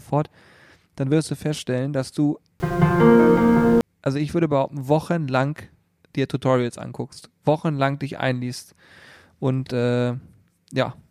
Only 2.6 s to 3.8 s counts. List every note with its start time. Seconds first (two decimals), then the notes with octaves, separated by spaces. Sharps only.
2.62 F3
2.81 F3
3.00 A#3
3.19 D#4
3.37 A#3
3.56 F3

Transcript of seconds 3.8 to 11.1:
also ich würde behaupten, wochenlang dir Tutorials anguckst, wochenlang dich einliest und äh, ja,